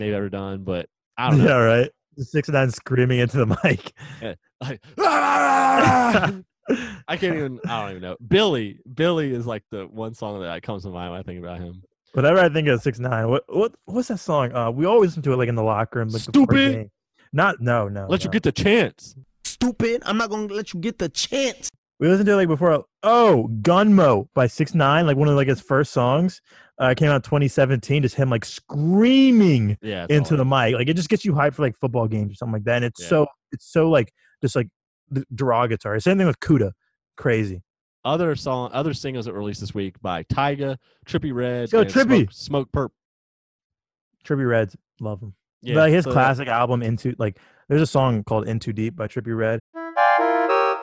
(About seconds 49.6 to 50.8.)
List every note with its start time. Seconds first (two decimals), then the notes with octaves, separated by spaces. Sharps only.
49.75 E4
49.97 D5 F5 G5 G#5 C6
50.19 E4 F4 A#4
50.49 G4 A#4 C#5 D#6 E6